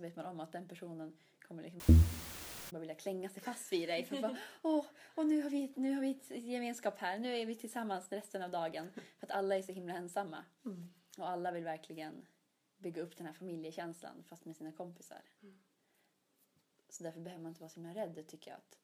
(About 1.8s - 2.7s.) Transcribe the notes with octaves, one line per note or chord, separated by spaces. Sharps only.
E2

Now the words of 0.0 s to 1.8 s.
vet man om att den personen kommer liksom